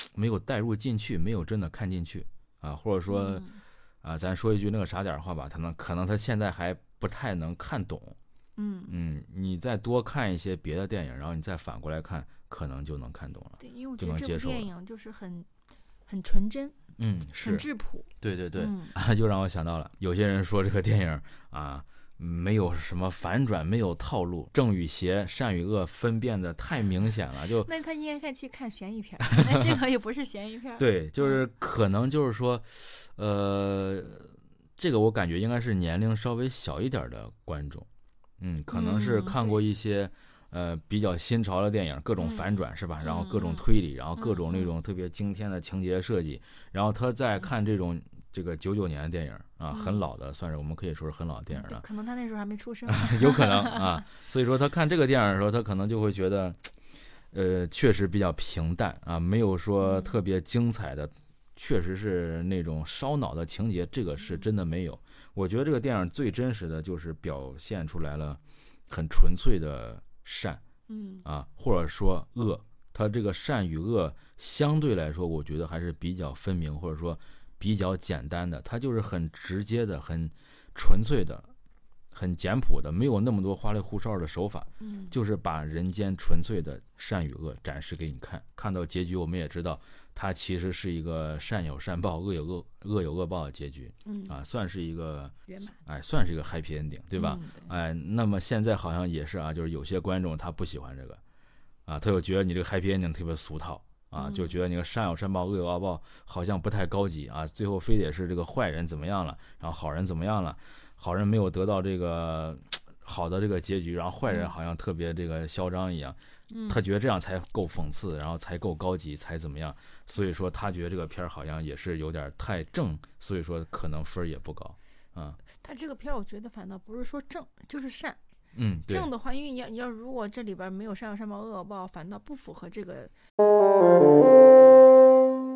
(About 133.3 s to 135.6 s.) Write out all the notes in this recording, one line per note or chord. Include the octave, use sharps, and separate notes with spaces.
G#3
G3
F3
D3
C4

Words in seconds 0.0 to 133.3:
没有带入进去，没有真的看进去啊，或者说嗯。啊，咱说一句那个啥点儿话吧，他能可能他现在还不太能看懂，嗯，嗯，你再多看一些别的电影，然后你再反过来看，可能就能看懂了。对，因为我就觉得这部能接受电影就是很很纯真，嗯，很，质朴，对对对，嗯。啊， 又让我想到了，有些人说这个电影啊，没有什么反转，没有套路，正与邪、善与恶分辨的太明显了，就那他应该去看悬疑片，那这个也不是悬疑片，对，就是可能就是说，呃，这个我感觉应该是年龄稍微小一点的观众，嗯，可能是嗯看过一些。呃，比较新潮的电影，各种嗯反转是吧？然后各种推理，然后各种那种特别惊天的情节设计，然后他在看这种这个九九年的电影啊，很老的，算是我们可以说是很老的电影了。可能他那时候还没出生，有可能啊。所以说他看这个电影的时候，他可能就会觉得，呃，确实比较平淡啊，没有说特别精彩的，确实是那种烧脑的情节，这个是真的没有。我觉得这个电影最真实的就是表现出来了很纯粹的善，嗯啊，或者说恶。他这个善与恶相对来说，我觉得还是比较分明，或者说比较简单的。它就是很直接的、很纯粹的、很简朴的，没有那么多花里胡哨的手法，嗯，就是把人间纯粹的善与恶展示给你看。看到结局，我们也知道，它其实是一个善有善报、恶有恶恶有恶报的结局，嗯啊，算是一个圆满，哎，算是一个 happy ending，对吧？嗯对哎，那么现在好像也是啊，就是有些观众他不喜欢这个，啊，他又觉得你这个 happy ending 特别俗套啊，嗯。就觉得那个善有善报，恶有恶报，好像不太高级啊，最后非得是这个坏人怎么样了，然后好人怎么样了，好人没有得到这个好的这个结局，然后坏人嗯。好像特别这个嚣张一样，嗯。他觉得这样才够讽刺，然后才够高级，才怎么样，所以说他觉得这个片儿好像也是有点太正，所以说可能分儿也不高，啊，他这个片儿，我觉得反倒不是说正，就是善。嗯，正的话，因为你要你要如果这里边没有善有善报恶有恶报，反倒不符合这个